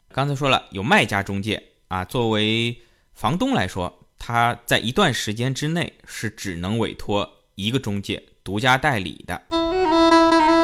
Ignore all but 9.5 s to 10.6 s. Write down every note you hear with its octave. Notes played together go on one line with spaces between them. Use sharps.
E4
F#4
D#4
E4
E4
E4
D#4
E4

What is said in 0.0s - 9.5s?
刚才说了有卖家中介啊，作为房东来说，他在一段时间之内是只能委托一个中介独家代理的。